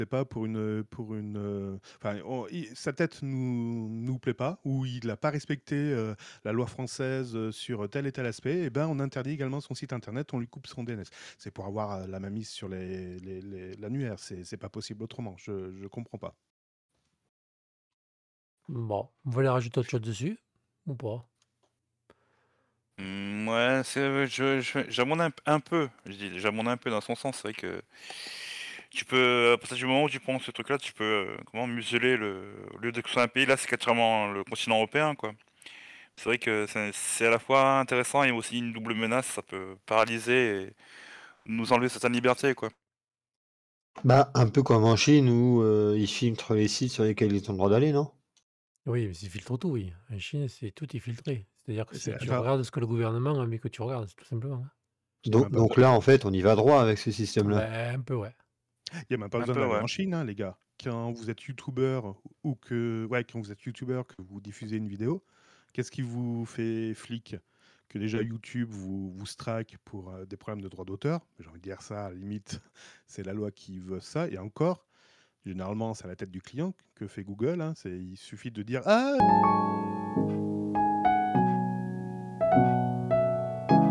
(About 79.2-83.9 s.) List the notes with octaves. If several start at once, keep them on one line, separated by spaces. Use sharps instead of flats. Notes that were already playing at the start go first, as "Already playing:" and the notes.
Already playing: G#2 F#3 G#5
A5
C#6
G#2 D#3 G#3
G#5
F#5
B2 F#3 G#5
E5
B2 F#3 F#5
E5
C#3 E3 G#3 G#5